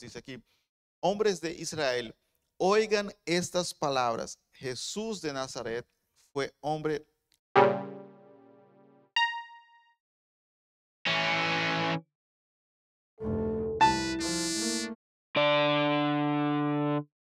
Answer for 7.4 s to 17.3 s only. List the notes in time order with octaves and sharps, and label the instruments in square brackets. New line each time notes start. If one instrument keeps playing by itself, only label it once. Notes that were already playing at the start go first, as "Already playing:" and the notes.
[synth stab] A#2 C#3 G3
A#5
[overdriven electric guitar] E3 C#4
[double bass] F1 D2 [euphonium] A4
[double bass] C2 [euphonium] E4 [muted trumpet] B4 [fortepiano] A5
[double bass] F3 [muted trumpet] D4
[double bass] A3 A#3
[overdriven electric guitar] D3 D5